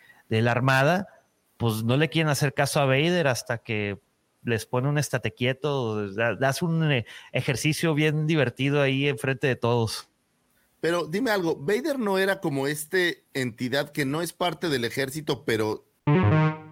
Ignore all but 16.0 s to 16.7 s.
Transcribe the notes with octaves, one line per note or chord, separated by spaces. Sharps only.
D3
F#3
G#2
D#3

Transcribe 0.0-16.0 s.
de, la Armada, pues no le quieren hacer caso a Vader hasta que les pone un estate quieto, das un eh, ejercicio bien divertido ahí enfrente de todos. Pero dime algo, Vader no era como este entidad que no es parte del ejército, pero,